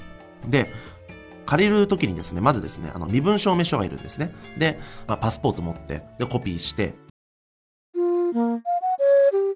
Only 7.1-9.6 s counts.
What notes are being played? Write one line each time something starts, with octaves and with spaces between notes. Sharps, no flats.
F4
A#3
F5
F#5
C#5
G4